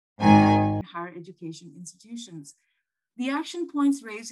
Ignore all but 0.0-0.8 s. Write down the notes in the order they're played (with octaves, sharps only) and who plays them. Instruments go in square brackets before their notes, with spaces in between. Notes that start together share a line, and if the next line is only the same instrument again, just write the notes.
[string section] G#1 G#2 D#3 G#5